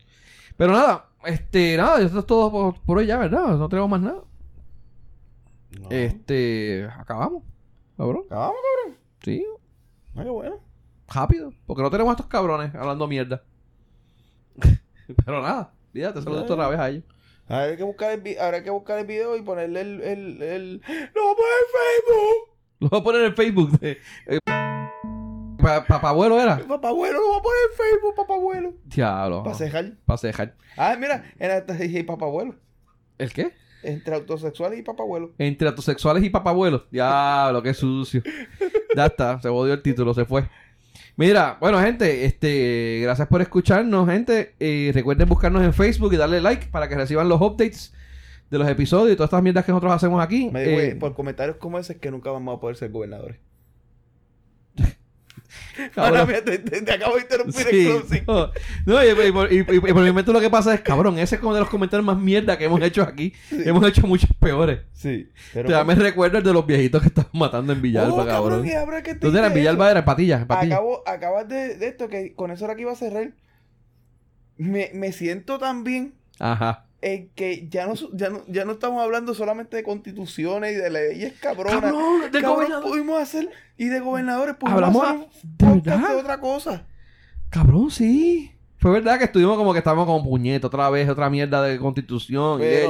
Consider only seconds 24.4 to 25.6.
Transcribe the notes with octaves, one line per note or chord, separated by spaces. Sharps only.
C#3 A3 A4 B4 D#5
G1 A3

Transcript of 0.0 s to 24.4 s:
Pero nada, este, nada, esto es todo por, por hoy ya, ¿verdad? No tenemos más nada. No. Este, acabamos, cabrón. Acabamos, cabrón. Sí, Ah, qué bueno. rápido, porque no tenemos a estos cabrones hablando mierda. Pero nada, fíjate, saludos Ya. otra vez a ellos. Habrá que buscar el, habrá que buscar el video y ponerle el... el, el... ¡No, por el Facebook! Lo voy a poner en Facebook. De, eh,